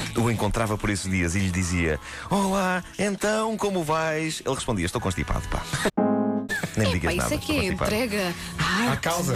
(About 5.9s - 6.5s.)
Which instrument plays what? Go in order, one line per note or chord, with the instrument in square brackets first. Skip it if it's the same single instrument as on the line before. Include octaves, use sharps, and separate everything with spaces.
[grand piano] A2 G#3 C4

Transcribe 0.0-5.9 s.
o encontrava por esses dias e lhe dizia: Olá, então como vais? Ele respondia: Estou constipado, pá.